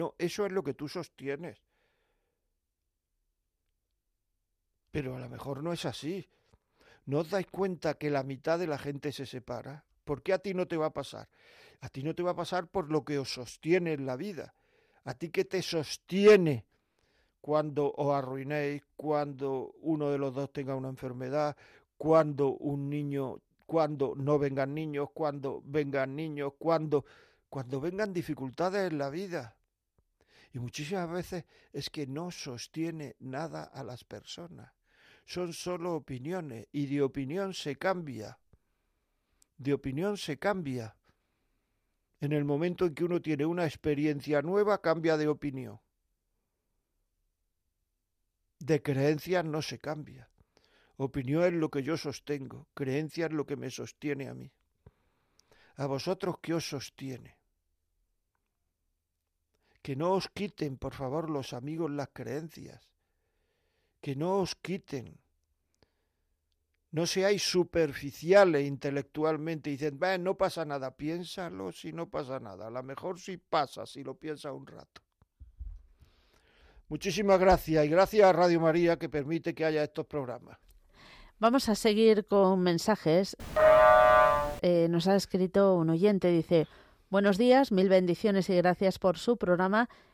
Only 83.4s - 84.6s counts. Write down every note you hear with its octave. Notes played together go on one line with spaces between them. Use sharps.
D3 D#5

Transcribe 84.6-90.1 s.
Eh, nos ha escrito un oyente, dice, buenos días, mil bendiciones y gracias por su programa.